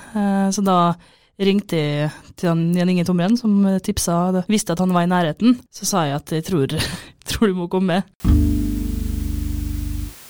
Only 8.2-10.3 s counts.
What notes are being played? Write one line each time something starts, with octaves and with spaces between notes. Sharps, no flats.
G1 D2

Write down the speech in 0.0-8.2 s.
Uh, så da ringte jeg til han, Jan Inge Tomren, som tipsa, visste at han var i nærheten. Så sa jeg at jeg tror, tror du må komme.